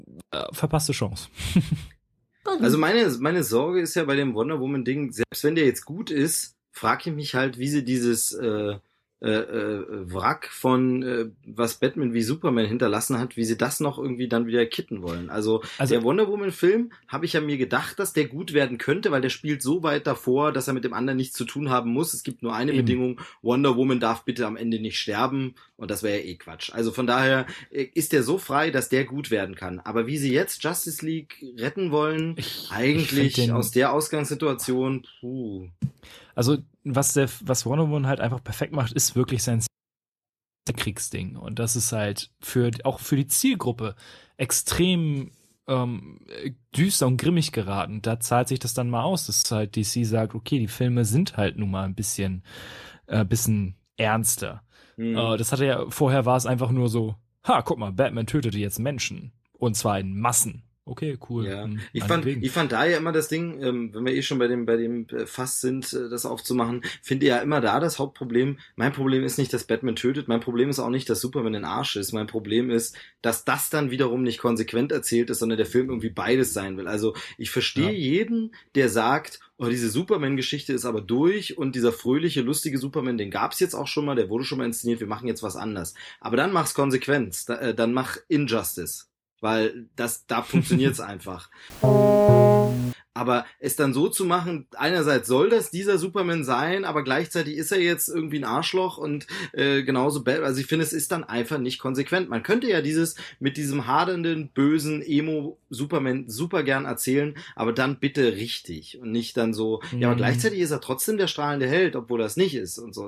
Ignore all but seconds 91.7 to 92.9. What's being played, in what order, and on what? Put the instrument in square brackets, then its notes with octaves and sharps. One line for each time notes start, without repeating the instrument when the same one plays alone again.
[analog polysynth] C3 [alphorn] G#3
[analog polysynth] B2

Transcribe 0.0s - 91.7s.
äh, verpasste Chance. Also meine, meine Sorge ist ja bei dem Wonder Woman Ding, selbst wenn der jetzt gut ist, frage ich mich halt, wie sie dieses äh, äh, äh, Wrack von äh, was Batman wie Superman hinterlassen hat, wie sie das noch irgendwie dann wieder kitten wollen. Also, Also- der Wonder Woman Film habe ich ja mir gedacht, dass der gut werden könnte, weil der spielt so weit davor, dass er mit dem anderen nichts zu tun haben muss. Es gibt nur eine Eben. Bedingung, Wonder Woman darf bitte am Ende nicht sterben und das wäre ja eh Quatsch. Also von daher äh, ist der so frei, dass der gut werden kann. Aber wie sie jetzt Justice League retten wollen, Ich- eigentlich ich aus der Ausgangssituation, puh. Also, was der, was Wonder Woman halt einfach perfekt macht, ist wirklich sein Kriegsding. Und das ist halt für, auch für die Zielgruppe extrem ähm, düster und grimmig geraten. Da zahlt sich das dann mal aus, dass halt DC sagt, okay, die Filme sind halt nun mal ein bisschen, äh, bisschen ernster. Hm. Äh, das hatte ja, vorher war es einfach nur so, ha, guck mal, Batman tötete jetzt Menschen. Und zwar in Massen. Okay, cool. Ja, Hm, ich fand, ich fand da ja immer das Ding, ähm, wenn wir eh schon bei dem, bei dem äh, Fass sind, äh, das aufzumachen, finde ja immer da das Hauptproblem. Mein Problem ist nicht, dass Batman tötet. Mein Problem ist auch nicht, dass Superman ein Arsch ist. Mein Problem ist, dass das dann wiederum nicht konsequent erzählt ist, sondern der Film irgendwie beides sein will. Also ich verstehe Ja. jeden, der sagt, oh, diese Superman-Geschichte ist aber durch und dieser fröhliche, lustige Superman, den gab's jetzt auch schon mal, der wurde schon mal inszeniert, wir machen jetzt was anders. Aber dann mach's konsequent, da, äh, dann mach Injustice weil das da funktioniert's einfach.